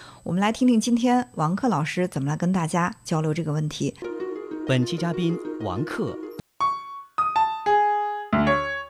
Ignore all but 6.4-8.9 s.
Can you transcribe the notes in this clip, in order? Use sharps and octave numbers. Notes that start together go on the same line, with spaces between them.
C#6
D#6
A5
G#4
D2
C#5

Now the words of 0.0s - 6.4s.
我们来听听今天王克老师怎么来跟大家交流这个问题。本期嘉宾王克，